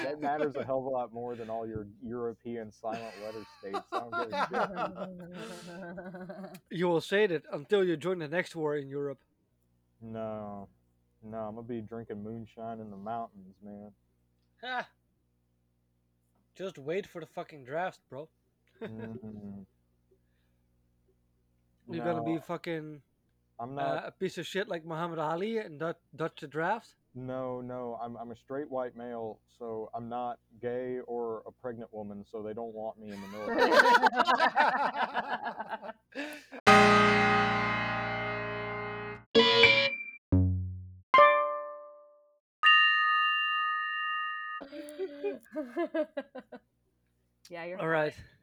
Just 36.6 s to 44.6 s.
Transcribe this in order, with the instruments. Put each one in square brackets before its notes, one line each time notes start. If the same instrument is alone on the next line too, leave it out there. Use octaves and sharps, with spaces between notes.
[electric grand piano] A#1 G#3 G5 D#6
[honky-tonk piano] A#3 [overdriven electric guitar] C#5 B5
[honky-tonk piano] D7
[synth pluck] F#2
[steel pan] D5 C6
[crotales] D#6 A6 A#6 F7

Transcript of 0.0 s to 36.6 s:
that matters a hell of a lot more than all your European silent letter states. I don't give a shit. You will say that until you join the next war in Europe. No, no, I'm gonna be drinking moonshine in the mountains, man. Ha! Just wait for the fucking draft, bro. Mm. You're gonna be fucking I'm uh, not. a piece of shit like Muhammad Ali and Dutch, Dutch the draft. no, no, I'm I'm a straight white male, so I'm not gay or a pregnant woman, so they don't want me in the military.